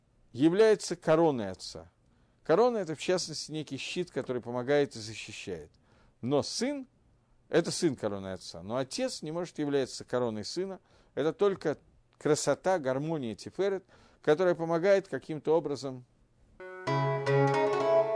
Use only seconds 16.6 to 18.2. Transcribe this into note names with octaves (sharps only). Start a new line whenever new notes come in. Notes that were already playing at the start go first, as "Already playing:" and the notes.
Already playing: F#3
C#3 E4
C#3 C#4
C#4
D#4
A3
F#4
E4